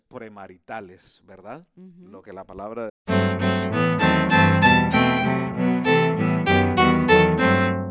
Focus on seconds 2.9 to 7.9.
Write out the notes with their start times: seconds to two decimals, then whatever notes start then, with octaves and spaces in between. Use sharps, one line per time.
3.07 G2 F#3 A3 C4
3.37 G2 F#3 A3 C4
3.68 A2 E3 B3
3.99 E2 D#3 F#3 A3 C4 A5
4.29 G2 E3 A3 C4 A5
4.60 E2 B2 G3 A5
4.91 B2 A3 C4 G5
5.22 C3 F#3 A3
5.53 B2 F#3 B3
5.84 C3 E3 A3 C4 A4
6.15 A2 E3 G3 B3
6.46 F#2 D#3 F#3 B3 G4
6.76 E2 D#3 G3 B3 F#4
7.07 E2 D#3 F#3 A4
7.38 G2 F#3 A3 C4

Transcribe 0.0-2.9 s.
premaritales, ¿verdad? Lo que la palabra